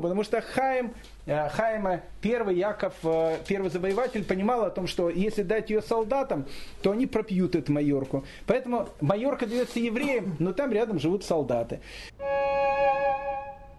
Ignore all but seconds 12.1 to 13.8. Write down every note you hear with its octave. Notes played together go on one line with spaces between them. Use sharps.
C#5 G#5